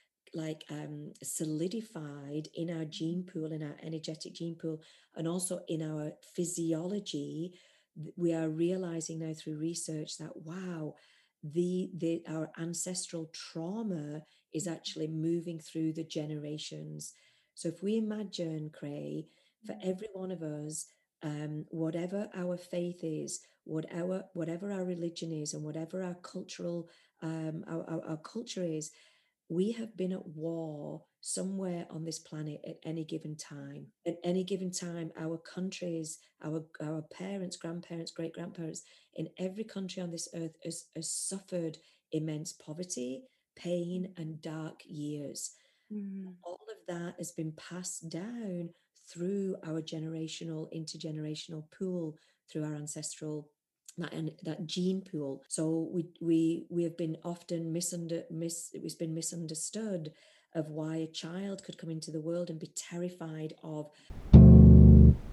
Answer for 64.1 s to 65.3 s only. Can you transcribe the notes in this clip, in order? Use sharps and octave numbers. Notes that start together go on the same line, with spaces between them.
D2 B2 F3 A3